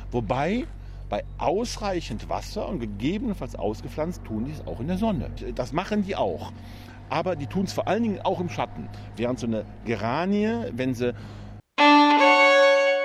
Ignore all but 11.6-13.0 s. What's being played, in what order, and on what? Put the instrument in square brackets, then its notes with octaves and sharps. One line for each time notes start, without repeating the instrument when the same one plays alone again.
[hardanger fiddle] D4
C#5 F#5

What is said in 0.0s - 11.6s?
Wobei bei ausreichend Wasser und gegebenenfalls ausgepflanzt tun die es auch in der Sonne. Das machen die auch aber die tun es vor allen Dingen auch im Schatten. Während so eine Geranie, wenn sie